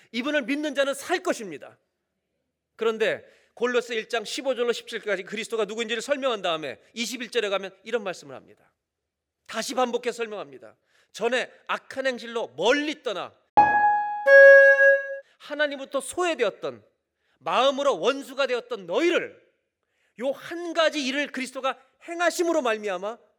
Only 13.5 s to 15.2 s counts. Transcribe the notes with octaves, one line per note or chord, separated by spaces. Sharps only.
G#5
C#5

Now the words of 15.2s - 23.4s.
하나님부터 소외되었던 마음으로 원수가 되었던 너희를 요 한 가지 일을 그리스도가 행하심으로 말미암아